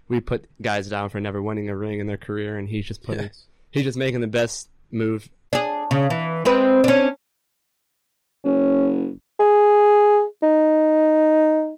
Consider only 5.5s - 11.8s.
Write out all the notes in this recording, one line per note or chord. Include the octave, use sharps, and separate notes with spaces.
D4 G#4
C#3
E3
G#3 C4 B4
C#4 D4
F#1 C#4
G#4
D#4